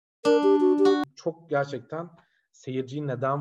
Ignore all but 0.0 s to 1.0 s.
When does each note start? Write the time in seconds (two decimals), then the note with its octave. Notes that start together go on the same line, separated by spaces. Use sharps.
0.25 D4 A#4
0.43 G4
0.61 F#4
0.79 G4
0.85 F#4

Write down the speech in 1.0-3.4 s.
çok gerçekten seyirciyi neden